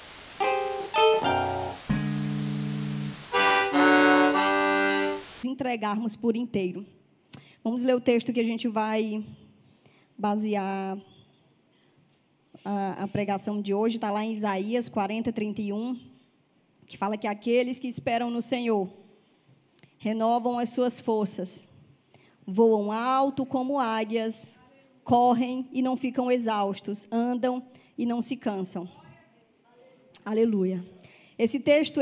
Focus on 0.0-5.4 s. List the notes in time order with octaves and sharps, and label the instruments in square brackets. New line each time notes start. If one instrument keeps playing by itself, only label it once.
[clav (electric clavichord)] G4 G#4 C5
A4 D#5 A5
B1 F#2 F5 G5
[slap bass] D3 G#3
[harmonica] G4 B4 D6
D3 F#3
G3 D4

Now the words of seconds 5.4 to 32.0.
entregarmos por inteiro. Vamos ler o texto que a gente vai basear a, a pregação de hoje, está lá em Isaías 40, 31, que fala que aqueles que esperam no Senhor renovam as suas forças, voam alto como águias, correm e não ficam exaustos, andam e não se cansam. Aleluia. Esse texto